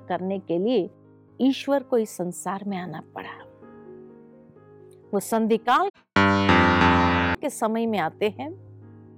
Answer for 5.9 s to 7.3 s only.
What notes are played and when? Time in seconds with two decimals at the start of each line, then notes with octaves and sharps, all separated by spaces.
6.16 G2
6.49 F2
6.81 F2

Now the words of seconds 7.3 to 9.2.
के समय में आते हैं,